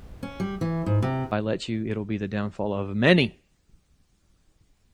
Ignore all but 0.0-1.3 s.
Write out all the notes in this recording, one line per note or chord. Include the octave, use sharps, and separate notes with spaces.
C#4
G3
E3
G#2
C3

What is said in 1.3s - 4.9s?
I let you, it'll be the downfall of many.